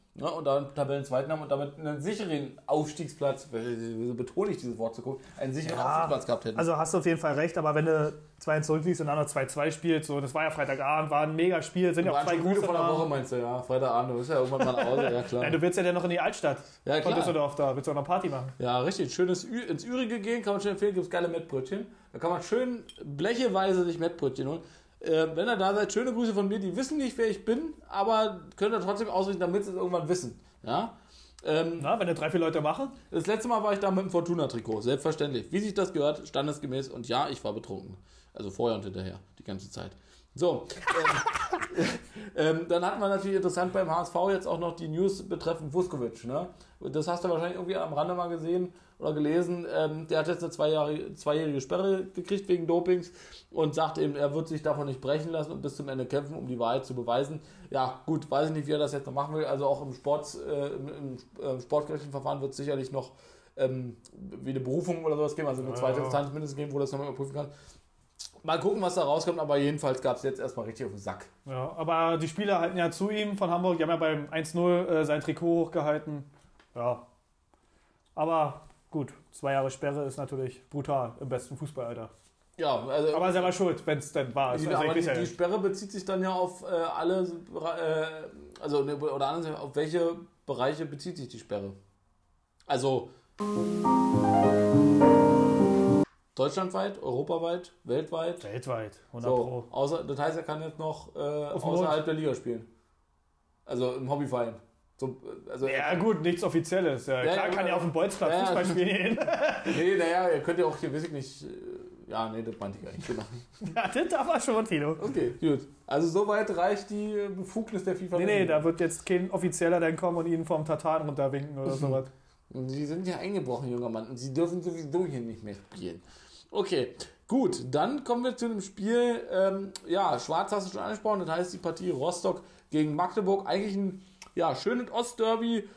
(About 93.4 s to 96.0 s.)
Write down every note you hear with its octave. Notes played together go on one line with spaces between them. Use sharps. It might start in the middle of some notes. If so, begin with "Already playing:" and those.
Already playing: G#3 C6 D#6
F3
C4 A#5 D6
G#2
G5
F5
G#3 C5 D#5
D3
F2 A#4 D5
F2
G3
D3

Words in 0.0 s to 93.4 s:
Ne, und dann Tabellenzweiten haben und damit einen sicheren Aufstiegsplatz, wieso betone ich dieses Wort so gut, einen sicheren Ja, Aufstiegsplatz gehabt hätten. Also hast du auf jeden Fall recht, aber wenn du 2 zurückliegst und dann noch 2-2 spielst, so, das war ja Freitagabend, war ein mega Spiel, sind ja auch zwei schon große von der Woche, meinst du, ja. Freitagabend, du bist ja irgendwann mal nach Hause, ja klar. Ja, du willst ja dann noch in die Altstadt Ja, von klar. Düsseldorf da, willst du auch noch Party machen. Ja, richtig. Schönes Ü ins Ürige gehen, kann man schön empfehlen, gibt es geile Mettbrötchen. Da kann man schön blecheweise sich Mettbrötchen holen. Äh, wenn ihr da seid, schöne Grüße von mir. Die wissen nicht, wer ich bin, aber könnt ihr trotzdem ausrichten, damit sie es irgendwann wissen. Ja? Ähm, Na, wenn du drei, vier Leute machen, das letzte Mal war ich da mit dem Fortuna-Trikot, selbstverständlich. Wie sich das gehört, standesgemäß. Und ja, ich war betrunken. Also vorher und hinterher, die ganze Zeit. So, ähm, ähm, dann hatten wir natürlich interessant beim HSV jetzt auch noch die News betreffend Vuskovic. Ne? Das hast du wahrscheinlich irgendwie am Rande mal gesehen oder gelesen. Ähm, der hat jetzt eine zwei Jahre, zweijährige Sperre gekriegt wegen Dopings und sagt eben, er wird sich davon nicht brechen lassen und bis zum Ende kämpfen, um die Wahrheit zu beweisen. Ja, gut, weiß ich nicht, wie er das jetzt noch machen will. Also auch im, Sport, äh, im, im äh, sportgerichtlichen Verfahren wird es sicherlich noch ähm, wie eine Berufung oder sowas geben, also eine zweite. Instanz mindestens geben, wo das nochmal überprüfen kann. Mal gucken, was da rauskommt, aber jedenfalls gab es jetzt erstmal richtig auf den Sack. Ja, aber die Spieler halten ja zu ihm von Hamburg. Die haben ja beim 1-0 äh, sein Trikot hochgehalten. Ja. Aber gut, zwei Jahre Sperre ist natürlich brutal im besten Fußballalter. Ja, also Aber selber schuld, wenn es denn war. die, Also, aber die, ja die. Sperre bezieht sich dann ja auf äh, alle, äh, also ne, oder anders, auf welche Bereiche bezieht sich die Sperre? Also